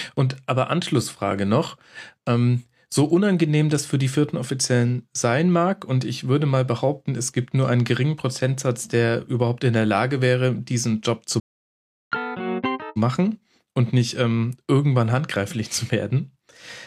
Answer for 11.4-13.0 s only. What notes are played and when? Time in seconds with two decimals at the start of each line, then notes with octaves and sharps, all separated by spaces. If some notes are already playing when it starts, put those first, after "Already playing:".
12.13 B3 A4 F6
12.37 F#3 A#3 F#4
12.64 C4 G4 C6
12.80 D#4 A4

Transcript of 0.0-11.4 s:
Und aber Anschlussfrage noch. Ähm, so unangenehm das für die vierten Offiziellen sein mag, und ich würde mal behaupten, es gibt nur einen geringen Prozentsatz, der überhaupt in der Lage wäre, diesen Job zu